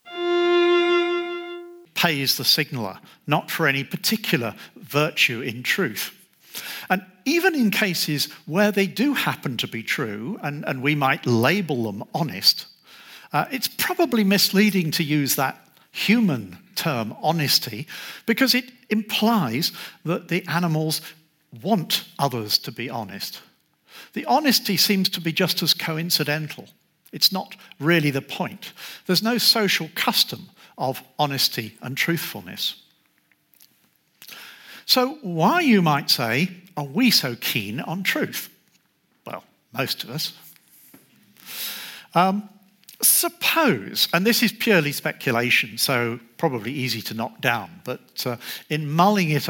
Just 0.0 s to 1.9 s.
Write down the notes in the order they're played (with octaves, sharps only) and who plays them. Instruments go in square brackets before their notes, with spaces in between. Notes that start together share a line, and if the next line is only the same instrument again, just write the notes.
[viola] F4 F5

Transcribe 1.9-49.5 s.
pays the signaler, not for any particular virtue in truth. And even in cases where they do happen to be true, and, and we might label them honest, uh, it's probably misleading to use that human term, honesty, because it implies that the animals want others to be honest. The honesty seems to be just as coincidental. It's not really the point. There's no social custom of honesty and truthfulness. So, why, you might say, are we so keen on truth? Well, most of us. Um, Suppose, and this is purely speculation, so probably easy to knock down, but uh, in mulling it